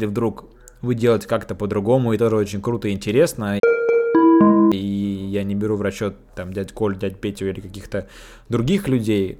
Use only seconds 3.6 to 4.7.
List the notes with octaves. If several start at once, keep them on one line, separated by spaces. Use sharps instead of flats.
A#4
A#4
E4
G#3